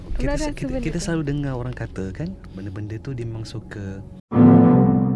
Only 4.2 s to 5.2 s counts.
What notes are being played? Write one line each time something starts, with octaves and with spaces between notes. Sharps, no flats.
A1 D3 F3 B3
C2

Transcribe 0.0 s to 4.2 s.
rasa kita, kita tu? selalu dengar orang kata kan Benda-benda tu dia memang suka